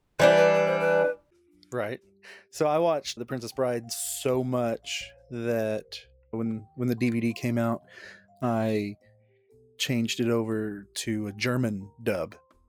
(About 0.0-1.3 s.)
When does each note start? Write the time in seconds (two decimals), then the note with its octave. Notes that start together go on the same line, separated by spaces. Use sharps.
0.20 E3 G3 D4 C5
0.37 B4
0.54 B4
0.66 C5
0.80 B4